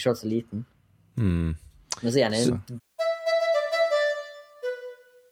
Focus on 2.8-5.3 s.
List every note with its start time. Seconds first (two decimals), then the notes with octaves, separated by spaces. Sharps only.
2.99 E5
3.26 E5
3.41 E5
3.54 D5
3.72 E5
3.90 D5
4.63 B4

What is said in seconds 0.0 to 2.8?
sjøl så liten. Mm. Men så er han en